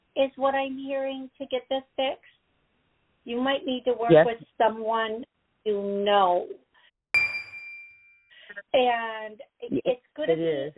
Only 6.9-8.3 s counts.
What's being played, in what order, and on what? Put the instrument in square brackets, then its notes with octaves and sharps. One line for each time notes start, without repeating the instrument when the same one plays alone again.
[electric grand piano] D7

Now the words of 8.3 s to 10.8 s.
and it's going to it be is.